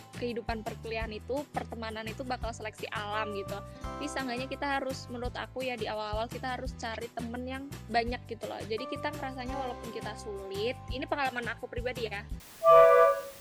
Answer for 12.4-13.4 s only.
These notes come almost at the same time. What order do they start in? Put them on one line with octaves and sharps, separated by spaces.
E5 D6 B4 C#5